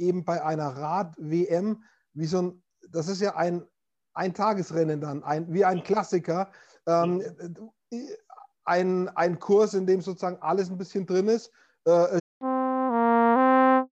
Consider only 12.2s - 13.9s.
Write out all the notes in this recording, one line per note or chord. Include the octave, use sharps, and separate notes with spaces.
C4
A#3
C4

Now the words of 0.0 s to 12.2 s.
eben bei einer Rad-WM, wie so ein, das ist ja ein Tagesrennen dann, ein, wie ein Klassiker. Ähm, ein, ein Kurs, in dem sozusagen alles ein bisschen drin ist, äh,